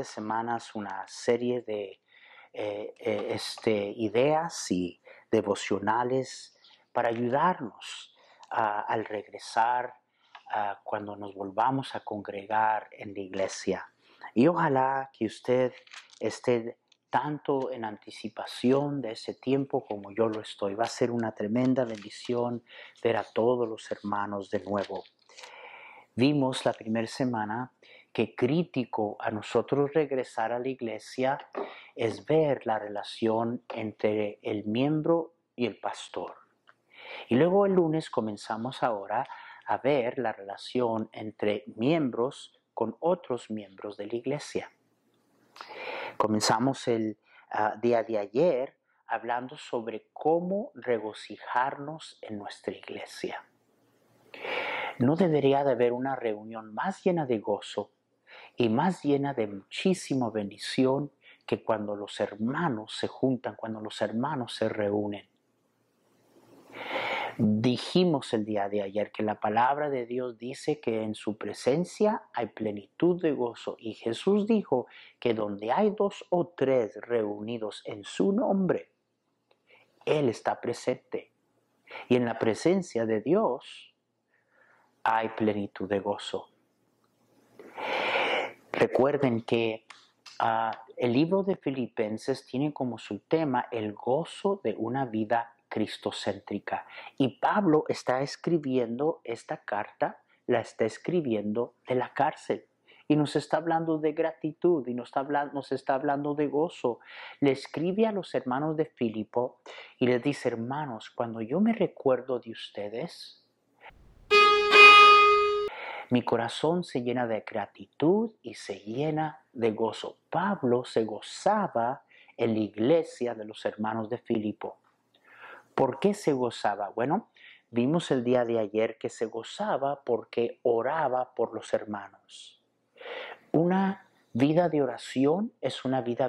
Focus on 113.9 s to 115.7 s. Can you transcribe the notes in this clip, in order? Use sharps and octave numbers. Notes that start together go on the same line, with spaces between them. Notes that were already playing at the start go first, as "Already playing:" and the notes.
G#4
G#4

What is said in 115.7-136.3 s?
mi corazón se llena de gratitud y se llena de gozo. Pablo se gozaba en la iglesia de los hermanos de Filipo. ¿Por qué se gozaba? Bueno, vimos el día de ayer que se gozaba porque oraba por los hermanos. Una vida de oración es una vida